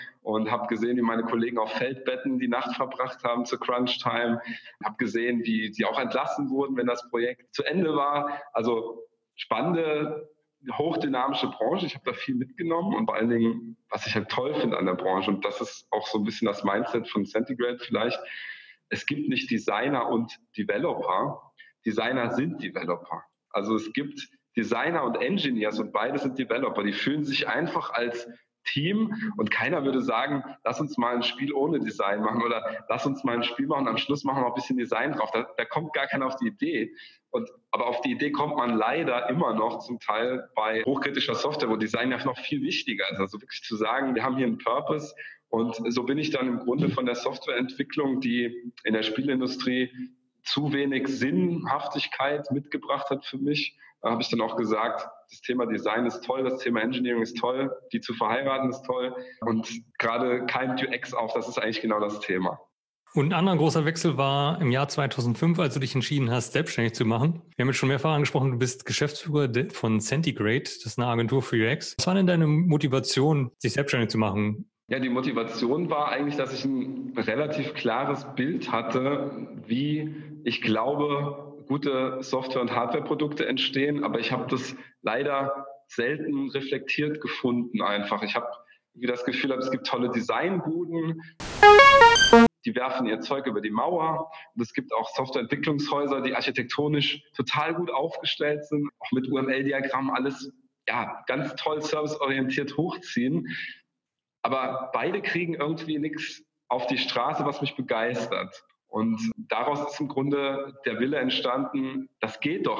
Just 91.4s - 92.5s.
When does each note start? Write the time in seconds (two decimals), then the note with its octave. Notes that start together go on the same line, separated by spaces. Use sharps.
91.63 G#4
91.79 C#5
92.01 A#4
92.15 G6
92.33 A#3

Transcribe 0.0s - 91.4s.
und habe gesehen, wie meine Kollegen auf Feldbetten die Nacht verbracht haben zur Crunch-Time. Habe gesehen, wie sie auch entlassen wurden, wenn das Projekt zu Ende war. Also spannende, hochdynamische Branche. Ich habe da viel mitgenommen und vor allen Dingen, was ich halt toll finde an der Branche, und das ist auch so ein bisschen das Mindset von Centigrade vielleicht, es gibt nicht Designer und Developer. Designer sind Developer. Also es gibt Designer und Engineers und beide sind Developer. Die fühlen sich einfach als Team und keiner würde sagen, lass uns mal ein Spiel ohne Design machen oder lass uns mal ein Spiel machen am Schluss machen wir ein bisschen Design drauf. Da, da kommt gar keiner auf die Idee. Und, aber auf die Idee kommt man leider immer noch zum Teil bei hochkritischer Software, wo Design ja noch viel wichtiger ist. Also wirklich zu sagen, wir haben hier einen Purpose Und so bin ich dann im Grunde von der Softwareentwicklung, die in der Spielindustrie zu wenig Sinnhaftigkeit mitgebracht hat für mich, da habe ich dann auch gesagt, das Thema Design ist toll, das Thema Engineering ist toll, die zu verheiraten ist toll und gerade kein UX auf, das ist eigentlich genau das Thema. Und ein anderer großer Wechsel war im Jahr 2005, als du dich entschieden hast, selbstständig zu machen. Wir haben jetzt schon mehrfach angesprochen, du bist Geschäftsführer von Centigrade, das ist eine Agentur für UX. Was war denn deine Motivation, sich selbstständig zu machen? Ja, die Motivation war eigentlich, dass ich ein relativ klares Bild hatte, wie ich glaube, gute Software- und Hardwareprodukte entstehen, aber ich habe das leider selten reflektiert gefunden einfach. Ich habe das Gefühl, es gibt tolle Designbuden,